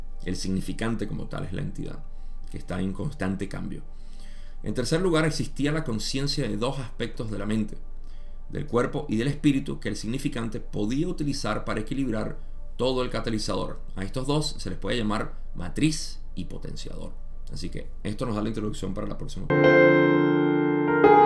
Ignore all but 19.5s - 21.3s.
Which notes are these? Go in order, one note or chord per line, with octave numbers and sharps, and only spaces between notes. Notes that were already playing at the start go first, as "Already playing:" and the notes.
Already playing: D3 F3 C4 A#4 C5
C5
A#4
G#4